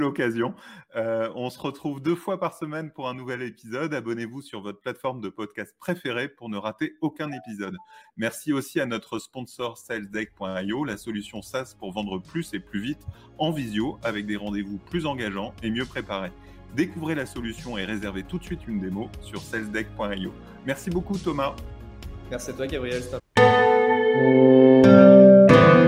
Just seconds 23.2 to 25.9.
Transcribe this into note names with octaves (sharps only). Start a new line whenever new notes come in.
B3 A4
C3
G3
D3 E3 B3 C4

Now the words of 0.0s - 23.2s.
l'occasion. Euh, on se retrouve deux fois par semaine pour un nouvel épisode. Abonnez-vous sur votre plateforme de podcast préférée pour ne rater aucun épisode. Merci aussi à notre sponsor salesdeck.io, la solution SaaS pour vendre plus et plus vite en visio avec des rendez-vous plus engageants et mieux préparés. Découvrez la solution et réservez tout de suite une démo sur salesdeck.io. Merci beaucoup Thomas. Merci à toi Gabriel, c'est un